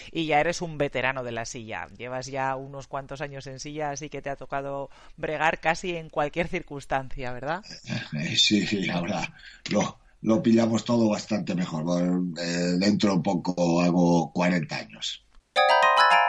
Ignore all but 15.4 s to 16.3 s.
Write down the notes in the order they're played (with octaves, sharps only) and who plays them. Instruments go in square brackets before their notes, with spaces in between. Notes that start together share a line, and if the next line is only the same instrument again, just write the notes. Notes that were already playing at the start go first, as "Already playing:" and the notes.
[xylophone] C5 D5 F#5 G5 D#6 G#6
E5 A#5 B5 G6
C6 D#6 A#6 D#7
G#5 B5 E6 F#6 G#6 A6
F5 G#5 A#5 G#6 A6 D7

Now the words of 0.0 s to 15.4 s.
Y ya eres un veterano de la silla. Llevas ya unos cuantos años en silla, así que te ha tocado bregar casi en cualquier circunstancia, ¿verdad? Sí, sí, ahora lo, lo pillamos todo bastante mejor. Bueno, eh, dentro de poco hago 40 años.